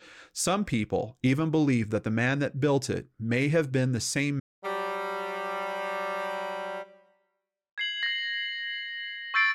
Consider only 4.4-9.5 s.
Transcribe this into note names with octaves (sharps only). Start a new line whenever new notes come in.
F#3 G3
G#6 C7 F#7
G#6 A#6
C#6 E6 G6 A6 C7 D7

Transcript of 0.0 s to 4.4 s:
Some people even believe that the man that built it may have been the same